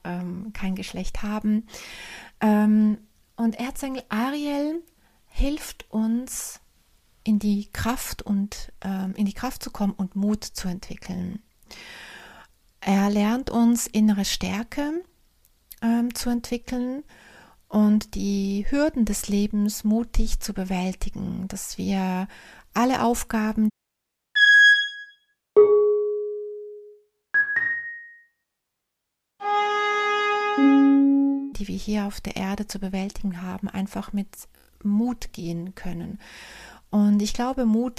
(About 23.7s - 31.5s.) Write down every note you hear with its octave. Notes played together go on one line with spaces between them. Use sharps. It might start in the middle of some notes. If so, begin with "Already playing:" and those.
G#6
G#4
G#6
A#6
G#4
C#4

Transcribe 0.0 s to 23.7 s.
ähm, kein Geschlecht haben. Ähm, und Erzengel Ariel hilft uns in die Kraft und ähm, in die Kraft zu kommen und Mut zu entwickeln. Er lernt uns innere Stärke ähm, zu entwickeln und die Hürden des Lebens mutig zu bewältigen, dass wir alle Aufgaben,